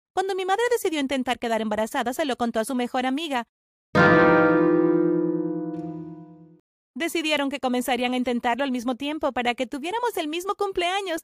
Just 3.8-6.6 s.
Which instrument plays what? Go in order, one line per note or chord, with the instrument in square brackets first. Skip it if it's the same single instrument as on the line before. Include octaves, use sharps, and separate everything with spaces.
[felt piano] E3 F3 B4 [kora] D#4 F4 G4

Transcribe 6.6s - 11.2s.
Decidieron que comenzarían a intentarlo al mismo tiempo para que tuviéramos el mismo cumpleaños.